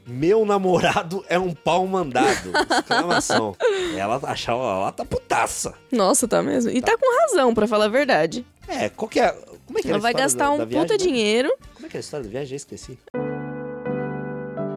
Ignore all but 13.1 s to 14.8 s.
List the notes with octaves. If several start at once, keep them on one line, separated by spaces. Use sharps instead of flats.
D2 D3 B3 B4
D2 D3 G3 B3 B4
D3 G3 E5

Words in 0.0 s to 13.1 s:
Meu namorado é um pau mandado. Exclamação. ela achava, ela tá putaça. nossa, tá mesmo? E tá com razão, pra falar a verdade. É, qual que é. Como é que é Ela vai gastar da- um da viagem, puta né? dinheiro. Como é que é a história da viagem? Já esqueci.